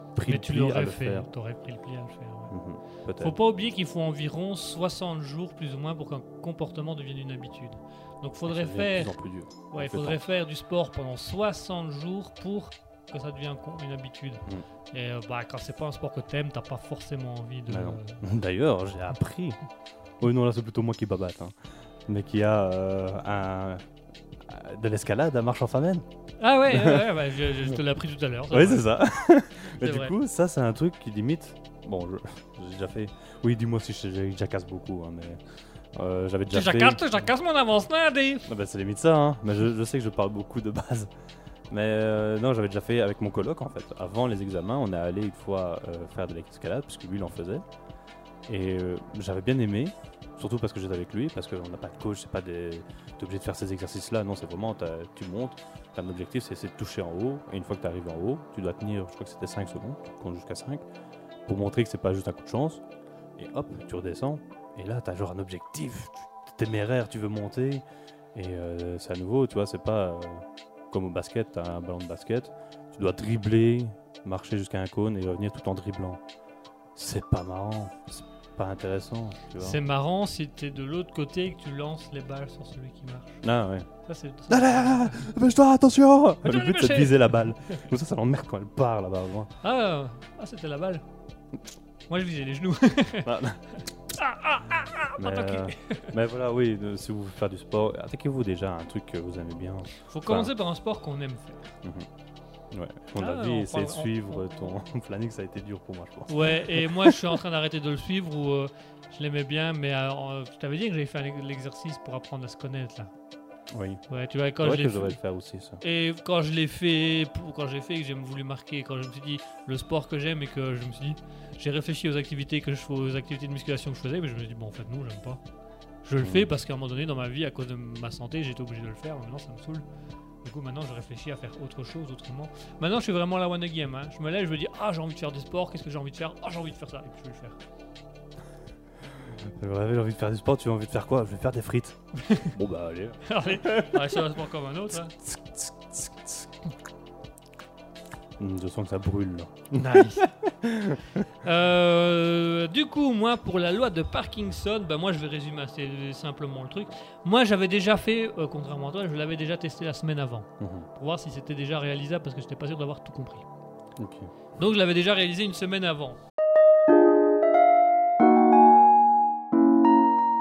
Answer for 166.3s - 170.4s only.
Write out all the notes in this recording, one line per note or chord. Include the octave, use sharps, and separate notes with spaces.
D#5
D#5
D4 F4 G#4
E5
F5
A#3 D#4 F#4 F#5
G5
G#5
A#3 C#4 E4
A#5
A#5